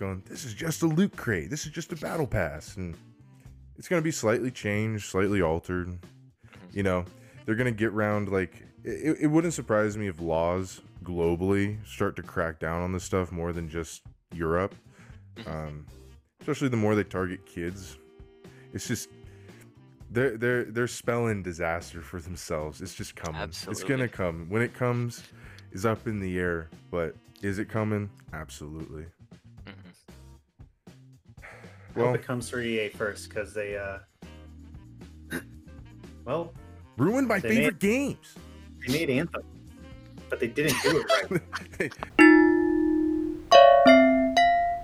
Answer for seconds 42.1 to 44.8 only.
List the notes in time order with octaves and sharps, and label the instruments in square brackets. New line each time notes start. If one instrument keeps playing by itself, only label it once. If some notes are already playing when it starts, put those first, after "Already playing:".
[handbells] D#4 F4 A6
C#5 D5 E5 F5 C#6
C4 E5 C7
F5 B6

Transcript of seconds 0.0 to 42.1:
on this is just a loot crate, this is just a battle pass, and it's gonna be slightly changed, slightly altered. You know, they're gonna get round like it, it wouldn't surprise me if laws globally start to crack down on this stuff more than just Europe. Um, especially the more they target kids. It's just they're they're they're spelling disaster for themselves. It's just coming. It's gonna come. When it comes, is up in the air. But is it coming? Absolutely. Well, Well, hope it comes through EA first because they, uh, well, ruined my They favorite games. they made Anthem, but they didn't do it right.